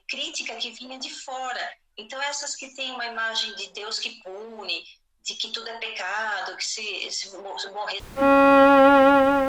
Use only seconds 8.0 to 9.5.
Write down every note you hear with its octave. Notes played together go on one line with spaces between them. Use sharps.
C#4